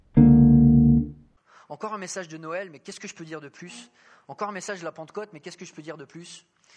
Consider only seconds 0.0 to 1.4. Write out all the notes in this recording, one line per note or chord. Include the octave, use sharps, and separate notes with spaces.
C#2 D3 A#3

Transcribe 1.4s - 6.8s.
Encore un message de Noël, mais qu'est-ce que je peux dire de plus Encore un message de la Pentecôte, mais qu'est-ce que je peux dire de plus